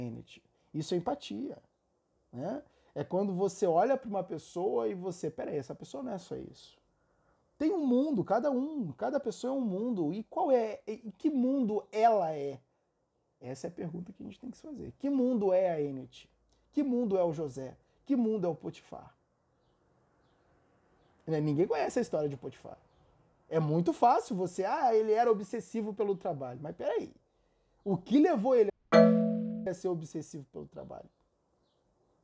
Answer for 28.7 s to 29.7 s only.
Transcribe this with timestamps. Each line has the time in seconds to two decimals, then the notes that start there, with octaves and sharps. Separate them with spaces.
28.92 F3 A3 B4 C#5 D#5 E5